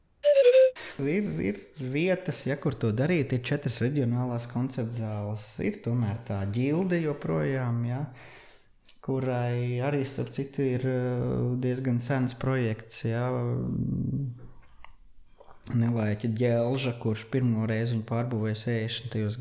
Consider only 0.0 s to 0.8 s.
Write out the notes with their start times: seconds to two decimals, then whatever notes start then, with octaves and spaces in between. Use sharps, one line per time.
0.24 D5
0.34 C#5
0.43 B4
0.52 C5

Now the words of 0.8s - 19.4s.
Ir, ir vietas, ja, kur to darīt, ir četras reģionālās koncerta zāles. Ir tomēr tā ģilde joprojām, ja, kurai arī, starp citu, ir eh, diezgan sens projekts. Ja, Nelaiķa ģēlža, kurš pirmo reizi viņu pārbūvēja 60.